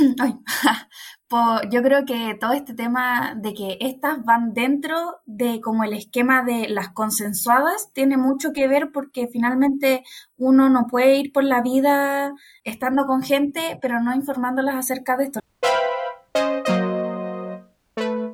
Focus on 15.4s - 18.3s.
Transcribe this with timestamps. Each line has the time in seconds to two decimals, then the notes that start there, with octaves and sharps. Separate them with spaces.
15.63 B4 C5 E5 F5 G5 B5
16.35 C#4 C5 D#5
16.65 F#3 A#3 C5 D#5
17.97 A3 B4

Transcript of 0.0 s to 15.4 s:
ay, yo creo que todo este tema de que estas van dentro de como el esquema de las consensuadas tiene mucho que ver porque finalmente uno no puede ir por la vida estando con gente pero no informándolas acerca de esto.